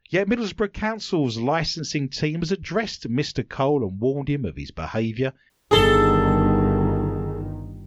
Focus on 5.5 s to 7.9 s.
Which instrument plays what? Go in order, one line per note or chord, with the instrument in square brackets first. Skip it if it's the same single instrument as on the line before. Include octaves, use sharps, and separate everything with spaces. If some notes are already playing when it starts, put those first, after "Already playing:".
[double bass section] G1 D#3 [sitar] G#4 A4